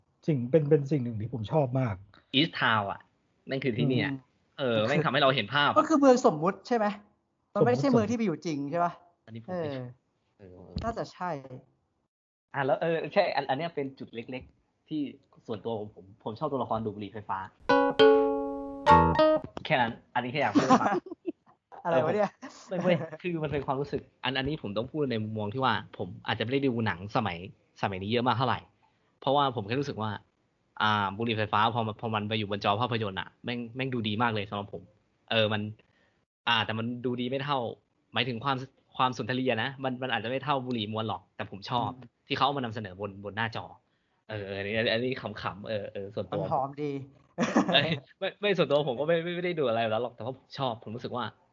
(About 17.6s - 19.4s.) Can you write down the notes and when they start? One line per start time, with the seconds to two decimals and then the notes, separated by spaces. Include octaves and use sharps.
17.69 C#4 B4
17.99 C#4 A4
18.87 E2 A#4 D5 A5 A#5 C#6
19.15 D#4 A#5